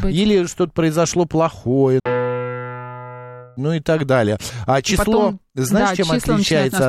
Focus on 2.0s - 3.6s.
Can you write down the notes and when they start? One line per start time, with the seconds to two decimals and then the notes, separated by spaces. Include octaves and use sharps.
2.06 B2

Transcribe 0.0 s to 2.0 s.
быть. Или что-то произошло плохое,